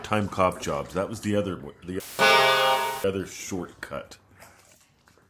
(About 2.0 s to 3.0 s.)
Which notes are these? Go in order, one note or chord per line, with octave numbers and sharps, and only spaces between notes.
C3 G#3 A3